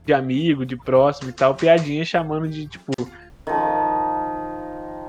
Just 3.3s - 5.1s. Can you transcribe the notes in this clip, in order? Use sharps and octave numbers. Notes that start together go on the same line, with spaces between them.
D#3 F3